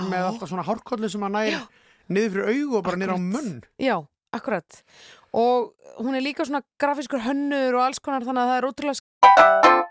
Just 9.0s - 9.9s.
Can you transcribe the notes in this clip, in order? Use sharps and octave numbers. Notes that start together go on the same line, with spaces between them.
F#5 G5 B5
G3 D4 E5 F#5
D3 C4 F4 A4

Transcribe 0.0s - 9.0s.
er með alltaf svona hárkollu sem að nær niður fyrir augu og bara niður á munn. Já, akkurat. Og hún er líka svona grafiskur hönnur og alls konar þannig að það er ótrúlega